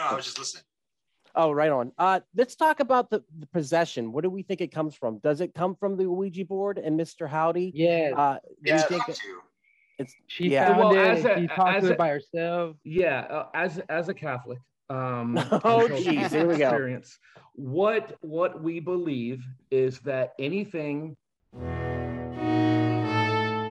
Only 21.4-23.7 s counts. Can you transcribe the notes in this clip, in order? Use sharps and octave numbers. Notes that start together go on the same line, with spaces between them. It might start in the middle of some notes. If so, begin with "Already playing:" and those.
E2 B2
A#2 D#4 F#4
A2 A4